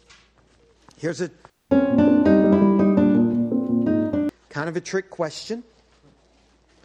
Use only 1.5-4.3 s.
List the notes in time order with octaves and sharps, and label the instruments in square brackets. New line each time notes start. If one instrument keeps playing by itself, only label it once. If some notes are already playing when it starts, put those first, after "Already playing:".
[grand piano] C4 [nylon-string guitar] C#4
[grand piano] A#2
[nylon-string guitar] D4
[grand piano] C4
[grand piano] G3 [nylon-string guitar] D#4
[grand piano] G3
[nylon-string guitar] E4
[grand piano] G3
[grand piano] G3 [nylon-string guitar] D#4
[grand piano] A#2 [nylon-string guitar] D4
[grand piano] A#2
A#2
C4
A#2
[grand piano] G#2 [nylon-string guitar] D#4
[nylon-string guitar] D4